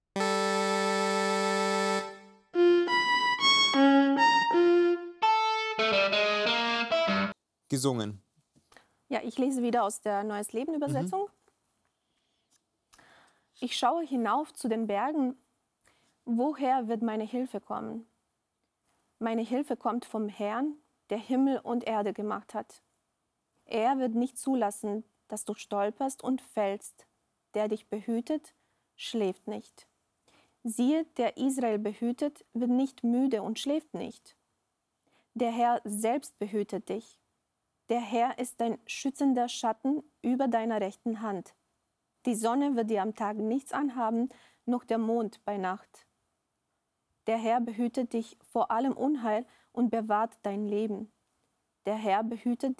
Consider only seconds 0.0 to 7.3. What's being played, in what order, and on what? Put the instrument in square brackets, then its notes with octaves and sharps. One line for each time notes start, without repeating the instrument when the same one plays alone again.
[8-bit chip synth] G3 A4
[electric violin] F4
B5
C#6
C#4
A#5
F4
[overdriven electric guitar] A4
A3
G3
G#3
A#3
E4
G2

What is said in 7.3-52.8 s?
gesungen. Ja, ich lese wieder aus der Neues Leben Übersetzung. Mhm. Ich schaue hinauf zu den Bergen. Woher wird meine Hilfe kommen? Meine Hilfe kommt vom Herrn, der Himmel und Erde gemacht hat. Er wird nicht zulassen, dass du stolperst und fällst. Der dich behütet, schläft nicht. Siehe, der Israel behütet, wird nicht müde und schläft nicht. Der Herr selbst behütet dich. Der Herr ist dein schützender Schatten über deiner rechten Hand. Die Sonne wird dir am Tag nichts anhaben, noch der Mond bei Nacht. Der Herr behütet dich vor allem Unheil und bewahrt dein Leben. Der Herr behütet